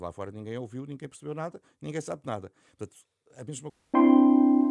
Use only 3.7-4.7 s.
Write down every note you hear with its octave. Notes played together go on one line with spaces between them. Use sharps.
C4 D4 E4 G5 C6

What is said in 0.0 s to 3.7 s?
lá fora ninguém ouviu, ninguém percebeu nada, ninguém sabe nada. Portanto, a mesma